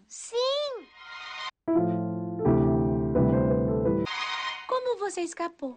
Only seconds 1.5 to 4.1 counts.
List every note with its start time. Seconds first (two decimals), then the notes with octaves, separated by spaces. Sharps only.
1.68 E4
1.75 A2 F3 F4
2.39 A4
2.45 D2 C3 E3 G4
3.15 D2 C3 E3 G3 B4
3.32 C5
3.50 B4
3.68 A4
3.85 A2 E3 G3 B4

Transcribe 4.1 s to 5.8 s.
Como você escapou?